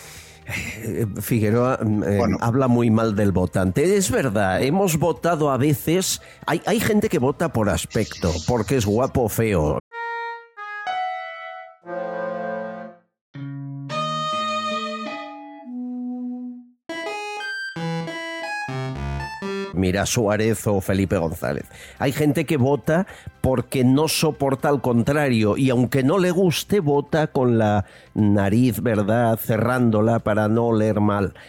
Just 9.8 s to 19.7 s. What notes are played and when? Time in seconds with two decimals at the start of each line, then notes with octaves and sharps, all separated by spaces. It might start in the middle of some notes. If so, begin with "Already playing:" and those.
9.93 A#4
10.57 G#4
10.87 E5 F#5
11.84 A2 F3
13.35 C#3
13.89 D#2 D#5
14.33 A2
14.71 A3
15.06 D4 E5 G#5
15.65 B3
16.89 E4
17.06 G#4
17.40 G6
17.76 E3
18.07 E4
18.43 G#5
18.68 C3
18.95 C#2
19.20 A5
19.42 G3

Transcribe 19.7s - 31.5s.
Mira Suárez o Felipe González. Hay gente que vota porque no soporta al contrario y aunque no le guste, vota con la nariz, ¿verdad?, cerrándola para no leer mal.